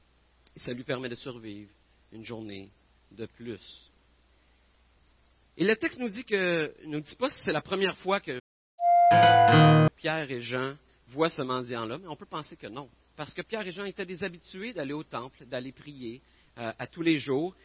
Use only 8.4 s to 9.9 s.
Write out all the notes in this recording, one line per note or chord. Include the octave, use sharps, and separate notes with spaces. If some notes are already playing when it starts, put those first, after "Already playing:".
F5
A2 F3
B4 F#5
A#2 D#3